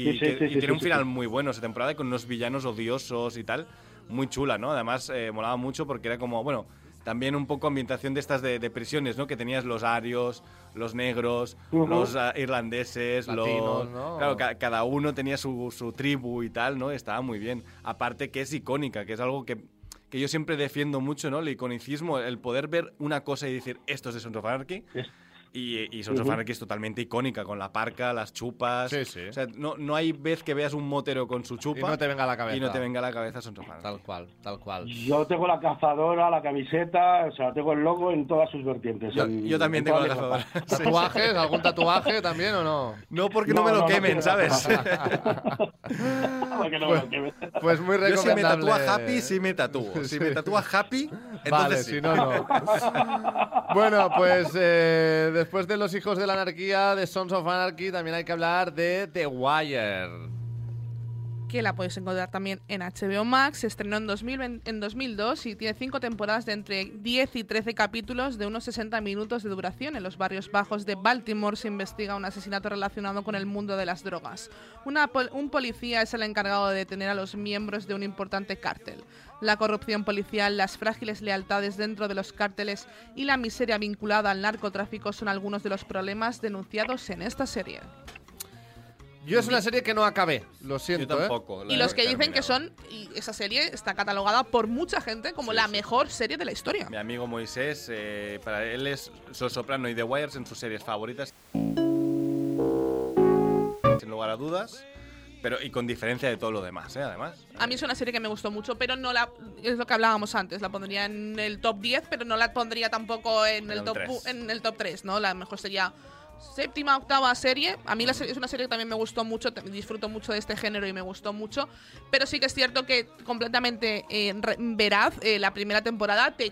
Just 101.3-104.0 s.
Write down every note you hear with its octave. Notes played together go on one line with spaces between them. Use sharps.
A1
C#3 E4
C2
A1 F#4 G#4
D2 B2 C#5 D6